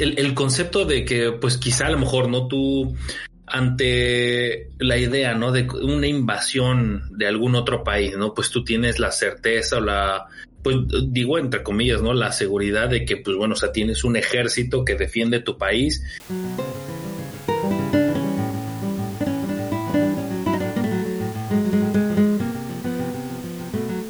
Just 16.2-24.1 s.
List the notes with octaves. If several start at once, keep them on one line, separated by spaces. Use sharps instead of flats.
F#3
B2
C#3 C5
C#3
E3
G3
C#3
C#3
E3 A#4
G3
E4
C#3
C#3 D4
E3
C#4
G3
A2
A2
E3
G3
A2
A2
D4
E3 C#4
G3
D4
A2
A2 E4
E3 C#4
D4
G3
A2 C#4
F#3
F#3 E4
D#4
A2 D4
A2 A#3
A3
F#3
F#3
A2
A2
F#3 G#3
F#3
G#3
A2
C3 G#3
F3
G#3
F3
C3 A#3
C3
F3
F3 B3
C3
C3
F3
F3
C3
B2 A3
F#3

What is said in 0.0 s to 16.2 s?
el, el, concepto de que, pues quizá a lo mejor, ¿no? Tú, ante la idea, ¿no? De una invasión de algún otro país, ¿no? Pues tú tienes la certeza o la, pues digo entre comillas, ¿no? La seguridad de que, pues bueno, o sea, tienes un ejército que defiende tu país